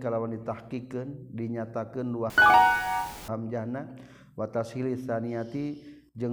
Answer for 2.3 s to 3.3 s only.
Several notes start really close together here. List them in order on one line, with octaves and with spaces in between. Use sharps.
F#6 G#5 D6 F#5 A#5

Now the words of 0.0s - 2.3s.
kalawan ditahqiqkeun dinyatakeun dua